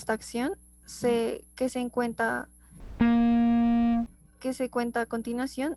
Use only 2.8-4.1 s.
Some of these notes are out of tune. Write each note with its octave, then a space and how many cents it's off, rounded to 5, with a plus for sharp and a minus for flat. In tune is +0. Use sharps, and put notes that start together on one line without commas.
A#3 +10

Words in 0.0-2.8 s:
esta acción que, se encuentra,